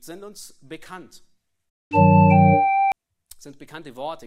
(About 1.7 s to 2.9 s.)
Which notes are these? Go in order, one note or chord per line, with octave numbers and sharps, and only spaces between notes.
G2 D#3 F#3 A5
G5